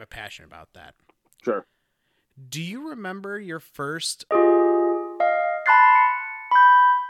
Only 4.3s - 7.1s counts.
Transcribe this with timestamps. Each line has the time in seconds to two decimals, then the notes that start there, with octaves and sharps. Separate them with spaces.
4.31 F4 G4 G#4 D#5
5.20 D#5 F5
5.66 A5 B5 C6 F#6 A6 C7
5.95 C#7
6.51 B5 G6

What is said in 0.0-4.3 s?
a passion about that. sure. Do you remember your first